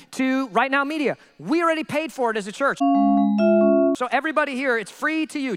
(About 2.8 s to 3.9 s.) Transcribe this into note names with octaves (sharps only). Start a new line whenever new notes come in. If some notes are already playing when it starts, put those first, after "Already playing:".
Already playing: C#4 F5
G#3
G#3
F4 E5
C#4